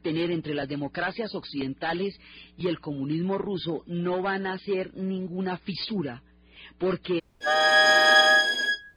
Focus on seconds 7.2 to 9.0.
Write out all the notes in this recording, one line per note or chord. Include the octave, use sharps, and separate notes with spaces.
D#5 G5 G#6